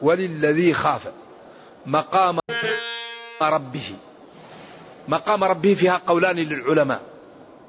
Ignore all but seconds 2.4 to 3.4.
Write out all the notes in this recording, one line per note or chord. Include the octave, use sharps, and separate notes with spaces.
A#3
A3
A#3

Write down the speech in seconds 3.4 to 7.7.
ربه. مقام ربه فيها قولان للعلماء.